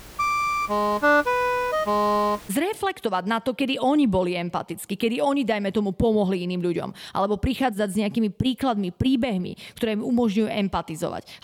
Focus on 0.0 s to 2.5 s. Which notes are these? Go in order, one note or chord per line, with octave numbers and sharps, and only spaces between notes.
D6
G#3
D4
B4
D#5
G#3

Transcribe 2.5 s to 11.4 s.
zreflektovať na to, kedy oni boli empati empaticky, kedy oni, dajme tomu, pomohli iným ľuďom. Alebo prichádzať s nejakými príkladmi, príbehmi, ktoré im umožňujú empatizovať.